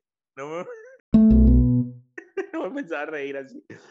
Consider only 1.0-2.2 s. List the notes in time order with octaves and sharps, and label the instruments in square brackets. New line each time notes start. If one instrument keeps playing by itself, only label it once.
[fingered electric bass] A3
B1
B2